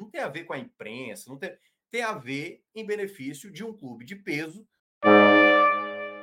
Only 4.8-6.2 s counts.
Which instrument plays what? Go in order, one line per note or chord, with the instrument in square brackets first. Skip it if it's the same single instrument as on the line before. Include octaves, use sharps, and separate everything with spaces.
[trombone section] G#2 [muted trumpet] D5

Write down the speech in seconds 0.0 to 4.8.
Não tem a ver com a imprensa, não tem, tem a ver em benefício de um clube de peso